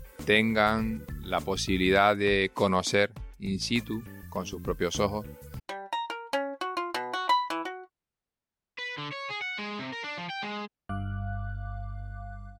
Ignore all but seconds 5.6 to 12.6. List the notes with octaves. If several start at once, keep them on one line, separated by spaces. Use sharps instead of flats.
G3
A#5
A#4
C#4
F#4
F4
B2
F#4
B5
E3
F#4
B4
D3
C#5
G#4
F#5
G#3
C3
A#4
D4
F3
G5
G#3
G1 G2 F5 D6 F#6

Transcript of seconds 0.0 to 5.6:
tengan la posibilidad de conocer in situ con sus propios ojos